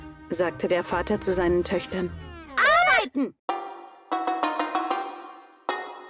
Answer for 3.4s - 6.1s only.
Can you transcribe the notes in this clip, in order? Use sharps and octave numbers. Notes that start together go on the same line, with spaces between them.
F4 G4
E4 F#4
E4 F#4
D#4 F4
D#4 F4
E4 F#4
F4 G4
F#4 G#4